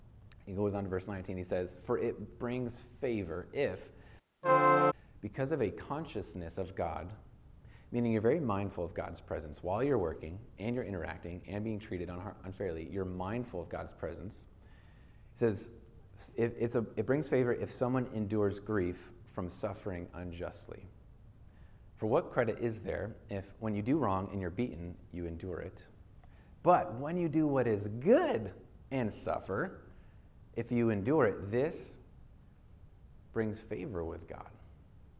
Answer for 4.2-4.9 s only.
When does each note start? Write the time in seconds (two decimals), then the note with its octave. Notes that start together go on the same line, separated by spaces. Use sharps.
4.44 D3 F3 C4 C5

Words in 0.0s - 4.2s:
He goes on to verse 19. He says, For it brings favor if,